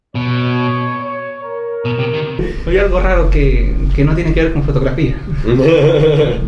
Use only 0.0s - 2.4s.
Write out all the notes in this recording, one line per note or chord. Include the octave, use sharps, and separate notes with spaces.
B2 C#5
C#5
A#4
B2
C3
D#3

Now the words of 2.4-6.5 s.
hay algo raro que, que no tiene que ver con fotografía.